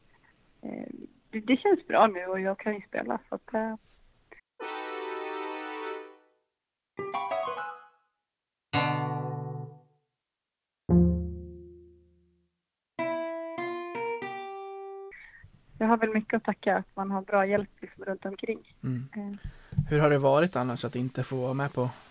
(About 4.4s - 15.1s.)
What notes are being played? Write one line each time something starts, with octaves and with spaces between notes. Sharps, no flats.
D#4 F#4 G4 A4 B4
G4
F5 G5 B5 C#6
C#5 E5 F#5 D#6
B4 C6 C#6
G#5 D#6 E6 F#6
B2 D3
D#2 G#2 F3
E4
F4
A#4
G4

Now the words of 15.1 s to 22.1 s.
jag har väl mycket att tacka att man har bra hjälp liksom, runt omkring. Mm. Eh, Hur har det varit annars att inte få vara med på,